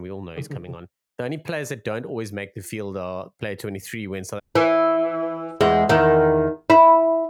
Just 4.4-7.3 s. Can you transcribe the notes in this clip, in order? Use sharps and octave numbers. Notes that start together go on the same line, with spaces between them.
E3
E2 G#3
E2 D#3
E4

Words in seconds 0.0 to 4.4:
We all know he's coming on. The only players that don't always make the field are player twenty three when South